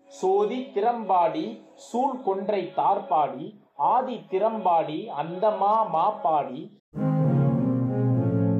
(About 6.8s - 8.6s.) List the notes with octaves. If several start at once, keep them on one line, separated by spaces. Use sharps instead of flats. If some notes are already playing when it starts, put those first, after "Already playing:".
D#3 G#3 C4
C#3 F3 A#3 C#4
B2 G3 C4
B2 G#3 C4
A2 F3 A3 C#4